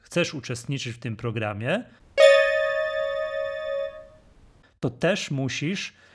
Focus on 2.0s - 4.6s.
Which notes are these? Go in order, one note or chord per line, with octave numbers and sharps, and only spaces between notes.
C#5 D#5 A6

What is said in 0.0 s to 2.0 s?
Chcesz uczestniczyć w tym programie,